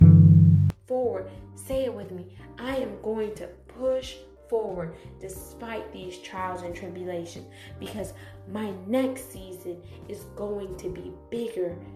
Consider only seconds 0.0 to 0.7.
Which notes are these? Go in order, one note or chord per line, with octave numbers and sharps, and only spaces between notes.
G2 D3 E3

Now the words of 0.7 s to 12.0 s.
forward. Say it with me. I am going to push forward despite these trials and tribulations because my next season is going to be bigger,